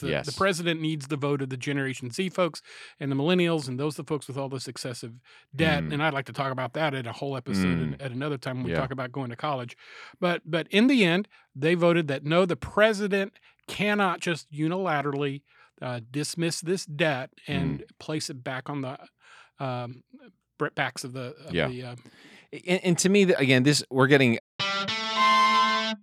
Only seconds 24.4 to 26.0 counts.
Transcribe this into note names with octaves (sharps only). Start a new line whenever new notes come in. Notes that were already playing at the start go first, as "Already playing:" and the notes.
G3
A3
C6